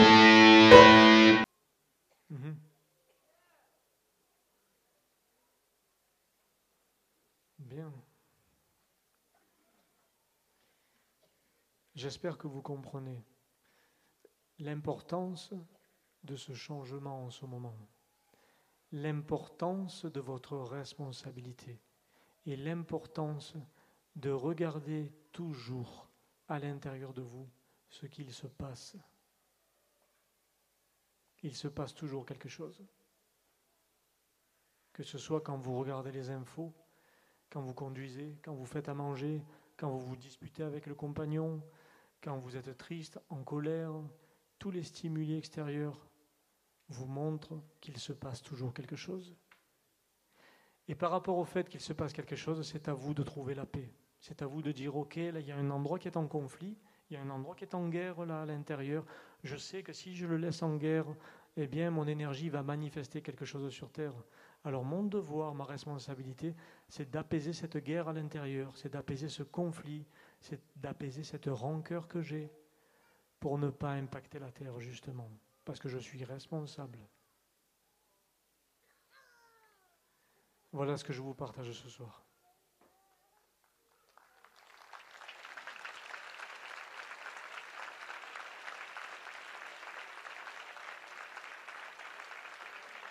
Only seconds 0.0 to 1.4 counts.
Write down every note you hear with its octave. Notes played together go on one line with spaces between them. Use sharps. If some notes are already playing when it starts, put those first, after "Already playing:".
Already playing: A2 A4
B4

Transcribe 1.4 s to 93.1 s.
Mhm. Bien. J'espère que vous comprenez l'importance de ce changement en ce moment l'importance de votre responsabilité et l'importance de regarder toujours à l'intérieur de vous ce qu'il se passe. Il se passe toujours quelque chose. Que ce soit quand vous regardez les infos, quand vous conduisez, quand vous faites à manger, quand vous vous disputez avec le compagnon, quand vous êtes triste, en colère, tous les stimuli extérieurs vous montre qu'il se passe toujours quelque chose. Et par rapport au fait qu'il se passe quelque chose, c'est à vous de trouver la paix. C'est à vous de dire, OK, là, il y a un endroit qui est en conflit, il y a un endroit qui est en guerre là à l'intérieur. Je sais que si je le laisse en guerre, eh bien, mon énergie va manifester quelque chose sur Terre. Alors mon devoir, ma responsabilité, c'est d'apaiser cette guerre à l'intérieur, c'est d'apaiser ce conflit, c'est d'apaiser cette rancœur que j'ai pour ne pas impacter la Terre, justement parce que je suis responsable. Voilà ce que je vous partage ce soir.